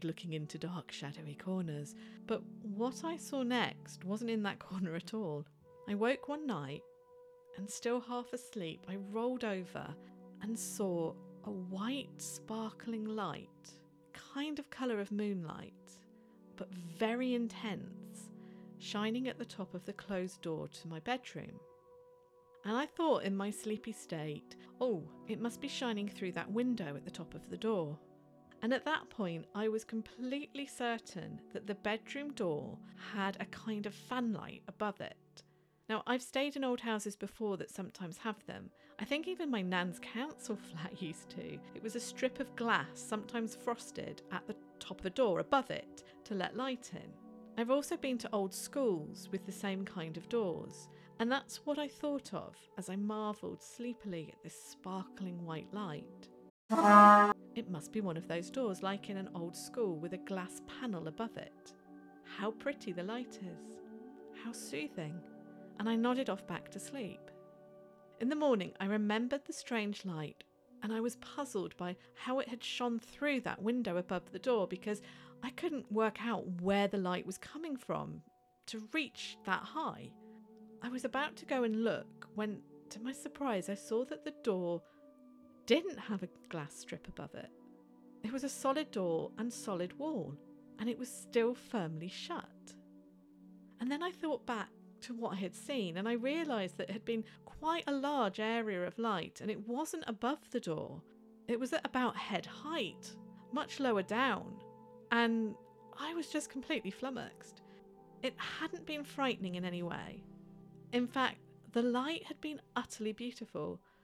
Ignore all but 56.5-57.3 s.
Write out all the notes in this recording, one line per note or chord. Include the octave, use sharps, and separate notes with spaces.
A3
E4
G#3